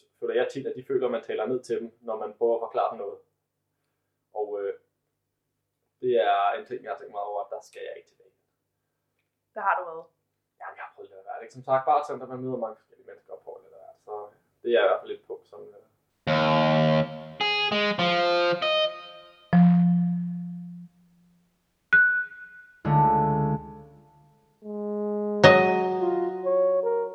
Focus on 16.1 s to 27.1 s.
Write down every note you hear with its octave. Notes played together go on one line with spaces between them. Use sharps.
D#2
G#4
G#3
F3
D#5
F3
F#6
C#2 D3 A3
G#3
F#3 D#5
F4
C#5
A#4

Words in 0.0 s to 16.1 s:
føler jeg tit, at de føler, at man taler ned til dem, når man prøver at forklare dem noget. Og øh, det er en ting, jeg har tænkt meget over, at der skal jeg ikke tilbage. Der har du været. Ja, jeg har prøvet at være det. Som sagt, bare til, at man møder mange forskellige mennesker på det der. Så øh, det er i hvert fald et punkt, som, øh,